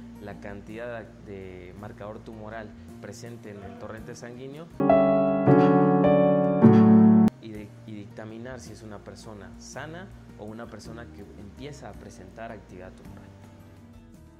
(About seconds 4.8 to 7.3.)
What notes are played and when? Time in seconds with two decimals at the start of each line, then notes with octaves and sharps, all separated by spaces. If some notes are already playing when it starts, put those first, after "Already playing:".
Already playing: D3 G3 C#4
4.89 E5
5.46 D3 F#3 C#4
6.04 D5
6.62 A2 F#3 A3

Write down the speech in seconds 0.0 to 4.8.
la cantidad de marcador tumoral presente en el torrente sanguíneo